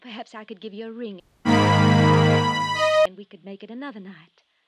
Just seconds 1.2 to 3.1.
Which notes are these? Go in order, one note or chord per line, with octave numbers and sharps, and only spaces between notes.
G#2 D#3 A#3 B5
D#5